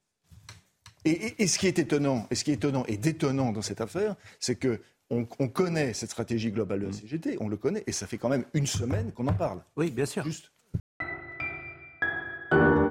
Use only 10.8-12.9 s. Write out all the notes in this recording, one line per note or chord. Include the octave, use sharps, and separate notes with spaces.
B6
D7
G#6
F1 D#2 D4 F#6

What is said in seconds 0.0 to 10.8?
Et, ce qui est étonnant, et ce qui est étonnant et détonnant dans cette affaire, c'est que on, connaît cette stratégie globale de la mm. CGT, on le connaît, et ça fait quand même une semaine qu'on en parle. Oui, bien sûr. Juste.